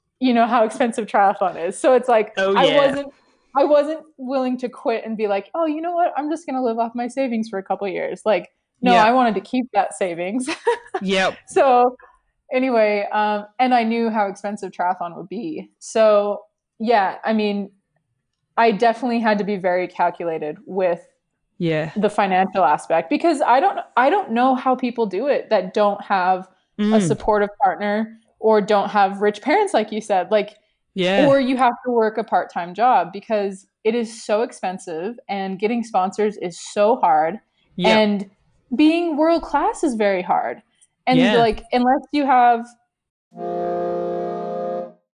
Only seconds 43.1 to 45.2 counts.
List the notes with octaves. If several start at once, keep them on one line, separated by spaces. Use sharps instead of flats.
F3 G#3 A#3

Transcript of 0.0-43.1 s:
you know how expensive triathlon is. So it's like Oh, I wasn't, I wasn't willing to quit and be like, oh, you know what? I'm just gonna live off my savings for a couple years. Like, no, Yeah. I wanted to keep that savings. Yep. so anyway, um, and I knew how expensive triathlon would be. So yeah, I mean, I definitely had to be very calculated with Yeah. the financial aspect because I don't I don't know how people do it that don't have a Mm, supportive partner or don't have rich parents like you said like yeah. or you have to work a part-time job because it is so expensive and getting sponsors is so hard Yep. and being world class is very hard and Yeah. like unless you have